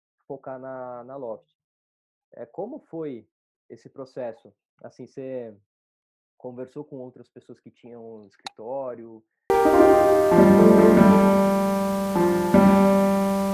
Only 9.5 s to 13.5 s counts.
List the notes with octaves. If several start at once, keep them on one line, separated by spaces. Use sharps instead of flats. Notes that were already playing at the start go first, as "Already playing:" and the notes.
Already playing: G4 A#4
D#4
F4
D#4 G4
F3
G3
F3 A3
F3 A3
G3
F3
G3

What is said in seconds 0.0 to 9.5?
focar na, na Loft. É, como foi esse processo? Assim, você conversou com outras pessoas que tinham escritório,